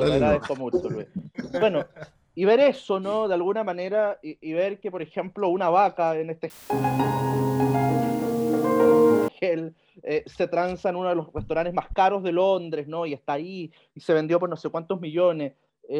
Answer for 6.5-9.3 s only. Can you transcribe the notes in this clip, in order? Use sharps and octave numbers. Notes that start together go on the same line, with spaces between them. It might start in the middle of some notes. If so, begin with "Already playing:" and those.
C3 G#3 G#5
G#5
C3 G#3 A#5
C3 G#3
C3 G#3 G#5
F5
D#3 A#3
D#3 A#3
D#3 A#3
C5
D#3 A#3 A#4
A#2 G#3